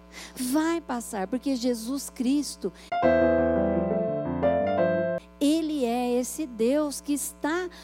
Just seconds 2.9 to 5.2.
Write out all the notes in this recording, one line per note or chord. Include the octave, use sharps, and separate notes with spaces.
F5
E2 C5 E5
E2
E2
G3
F3
A3
D3
F2
A3 D5 F5
G2
F5
F3 C5 E5
F3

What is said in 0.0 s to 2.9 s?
Vai passar, porque Jesus Cristo,